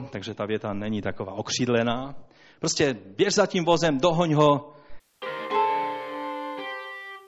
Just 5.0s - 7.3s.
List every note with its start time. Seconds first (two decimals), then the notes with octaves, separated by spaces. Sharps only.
5.23 G4 A#4 C5
5.51 D4 G#4 A4 C6
6.58 G4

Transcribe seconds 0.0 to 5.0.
takže ta věta není taková okřídlená. Prostě běž za tím vozem, dohoň ho